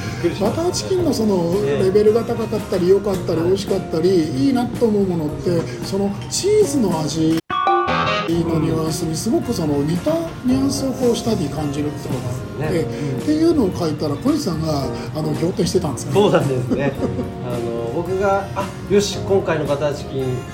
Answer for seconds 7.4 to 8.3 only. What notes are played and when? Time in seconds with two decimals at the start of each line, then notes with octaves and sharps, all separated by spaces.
7.50 F#4 C#6 D6
7.67 F4 G5
7.88 E2 B3 D4 C5
8.06 G#3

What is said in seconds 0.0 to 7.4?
バターチキンのそのレベルが高かったり良かったり美味しかったりいいなと思うものってそのチーズの味